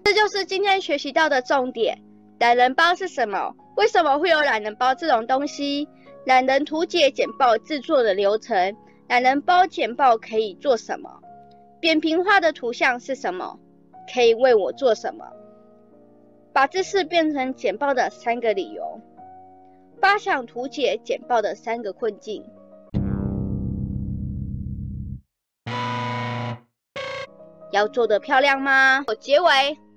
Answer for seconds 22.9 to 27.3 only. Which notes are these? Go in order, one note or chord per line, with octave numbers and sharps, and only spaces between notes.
E1 C2 G2 A#2
A#2 B4
C5 C#5